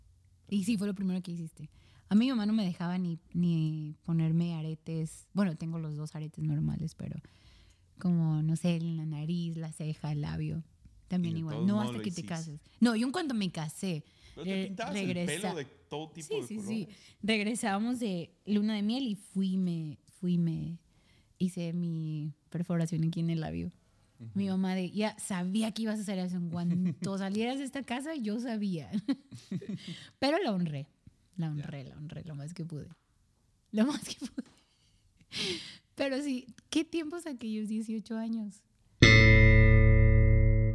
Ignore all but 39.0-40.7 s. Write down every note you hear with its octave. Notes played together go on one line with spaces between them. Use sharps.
D#1 A2